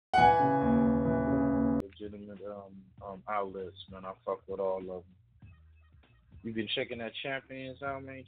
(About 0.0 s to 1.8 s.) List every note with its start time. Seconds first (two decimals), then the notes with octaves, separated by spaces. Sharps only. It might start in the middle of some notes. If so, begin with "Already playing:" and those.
0.14 F#5
0.18 E3 G#5
0.40 C#3
0.61 D#2
0.83 D#2
1.05 E3
1.27 C#3
1.49 D#2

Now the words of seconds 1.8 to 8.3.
Legitimate um um outlets, man. I fuck with all of them. You been checking that Champions out, man?